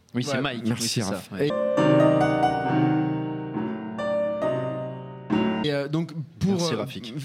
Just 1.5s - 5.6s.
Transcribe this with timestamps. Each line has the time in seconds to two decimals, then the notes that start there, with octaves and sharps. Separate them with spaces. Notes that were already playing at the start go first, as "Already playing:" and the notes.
Already playing: A2 F#3 C5 D5
1.77 C3 D#3 F#3 D5
2.00 D#5
2.21 F#5
2.43 F#5
2.65 C3 D#3 F#3
3.54 A2 F#3
3.98 D5
4.42 C3 F#3 D#5
5.30 A2 F#3